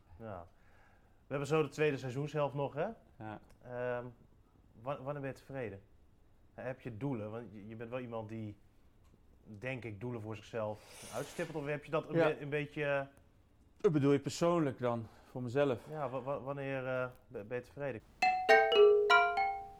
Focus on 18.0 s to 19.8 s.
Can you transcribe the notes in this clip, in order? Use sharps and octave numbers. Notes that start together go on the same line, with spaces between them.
F#5 E7
A4 E5 G5 G6 A#6 C#7
G#4 A#4
F5 B5 C6 F6 D7
G5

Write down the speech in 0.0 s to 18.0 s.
Ja. We hebben zo de tweede seizoenshelft nog, hè? Ja. Um, wanneer ben je tevreden? Heb je doelen? Want je bent wel iemand die, denk ik, doelen voor zichzelf uitstippelt. Of heb je dat een, ja. be een beetje... Dat bedoel je persoonlijk dan? voor mezelf. Ja, wanneer uh, ben je tevreden?